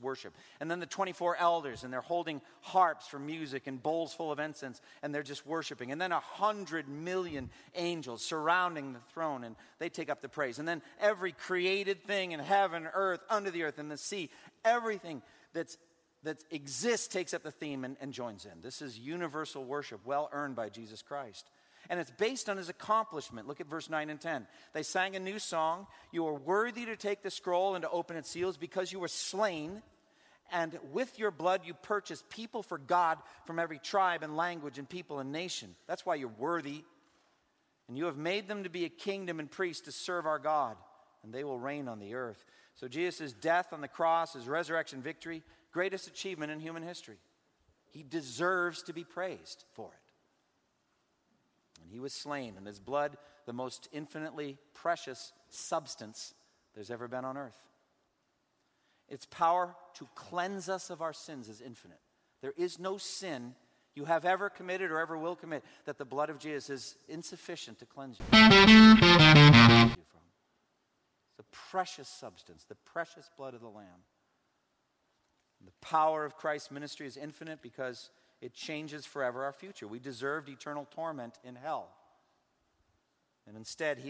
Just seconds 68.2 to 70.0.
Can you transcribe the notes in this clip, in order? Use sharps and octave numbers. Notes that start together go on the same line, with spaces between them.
A3
G3
A3
F3
D#3
D3
A#2
A#2